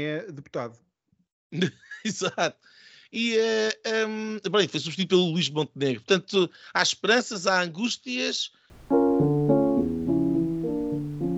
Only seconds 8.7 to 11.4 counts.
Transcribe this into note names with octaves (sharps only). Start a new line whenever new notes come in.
C#4 F4 A#4
D3
A3 C#4 F4 C#5
E2
C#3 F3 C#4 E4
E3
A#3 D4
D3
F3 C#4